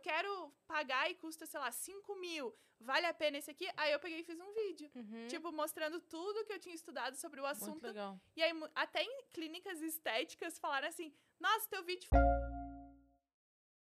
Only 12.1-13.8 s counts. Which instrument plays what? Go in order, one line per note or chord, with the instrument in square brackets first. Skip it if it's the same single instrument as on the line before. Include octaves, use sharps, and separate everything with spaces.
[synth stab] A#1 C#4 F5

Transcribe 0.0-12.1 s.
quero pagar e custa, sei lá, 5 mil. Vale a pena esse aqui? Aí eu peguei e fiz um vídeo. Uhum. Tipo, mostrando tudo que eu tinha estudado sobre o Muito assunto. legal. E aí, até em clínicas estéticas falaram assim: Nossa, teu vídeo